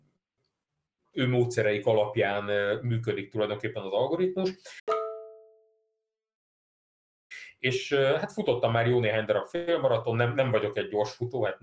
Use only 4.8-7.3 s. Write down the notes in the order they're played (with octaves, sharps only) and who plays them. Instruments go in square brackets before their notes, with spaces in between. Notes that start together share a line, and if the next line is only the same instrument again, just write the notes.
[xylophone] A4 E5 D#6 E6